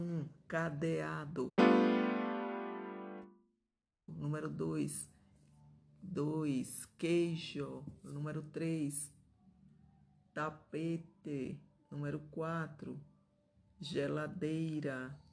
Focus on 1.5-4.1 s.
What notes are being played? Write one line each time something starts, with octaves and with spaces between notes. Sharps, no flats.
G3 A3 B3 D4 F4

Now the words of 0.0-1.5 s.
um, cadeado.